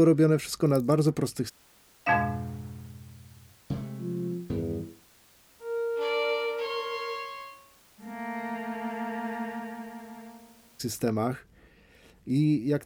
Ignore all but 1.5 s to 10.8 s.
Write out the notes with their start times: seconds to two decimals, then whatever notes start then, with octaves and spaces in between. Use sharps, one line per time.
2.06 F2 G#2 B2 G#3 D4 F5
3.70 C3 G#3 A3
3.99 F3
4.50 E2 G2 D#3 B3
5.62 A#4
5.96 D4 D5
6.58 C#5 C6
8.02 A3 A#3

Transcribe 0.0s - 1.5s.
robione wszystko na bardzo prostych